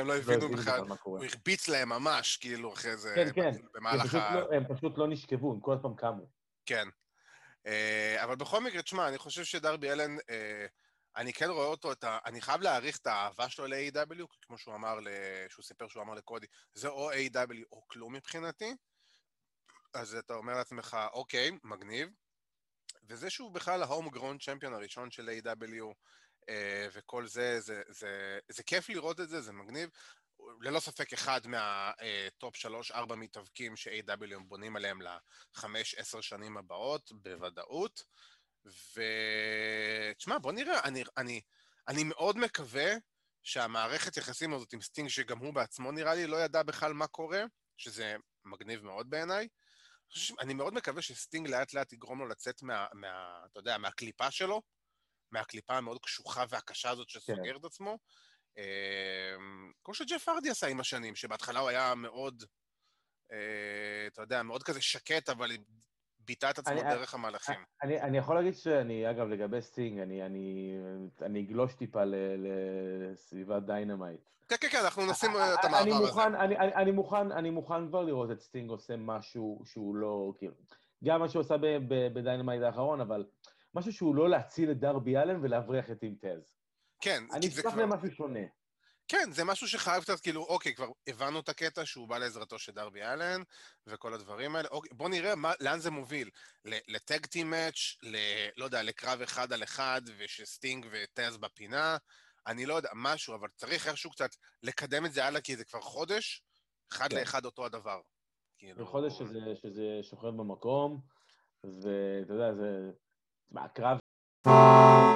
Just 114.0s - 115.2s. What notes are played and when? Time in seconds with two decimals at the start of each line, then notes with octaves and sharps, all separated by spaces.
114.46 C3 F#3 A3